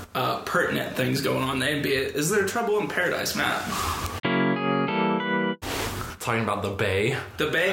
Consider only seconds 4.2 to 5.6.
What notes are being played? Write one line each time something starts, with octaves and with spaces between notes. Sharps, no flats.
C#3 F#3 A#3 C#4 E4
G#4
E3 G3 A#3 A4
B4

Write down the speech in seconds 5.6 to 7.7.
Talking about the Bay, The Bay.